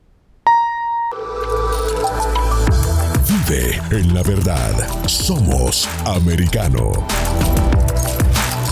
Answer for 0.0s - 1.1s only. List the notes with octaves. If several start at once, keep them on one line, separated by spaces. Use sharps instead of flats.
A#5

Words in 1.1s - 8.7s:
Vive en la verdad. Somos Americano.